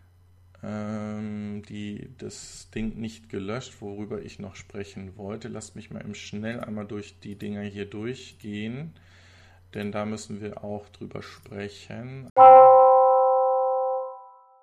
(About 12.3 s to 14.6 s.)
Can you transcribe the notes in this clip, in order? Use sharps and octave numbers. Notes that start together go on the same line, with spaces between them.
C5 G5 B5 C6 E6